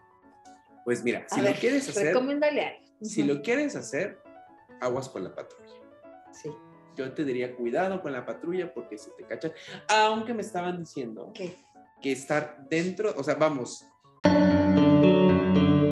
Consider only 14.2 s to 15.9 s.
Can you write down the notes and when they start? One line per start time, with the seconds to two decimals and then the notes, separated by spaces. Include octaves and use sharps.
14.25 F#2 D4
14.51 F#2
14.77 D3
15.03 F#3
15.29 F#2
15.56 D3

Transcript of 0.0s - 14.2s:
Pues mira, a si ver, lo quieres hacer, Recomiéndale algo. si lo quieres hacer, aguas con la patrulla. Sí. Yo te diría cuidado con la patrulla porque se te cachan. Aunque me estaban diciendo ¿Qué? que estar dentro, o sea, vamos,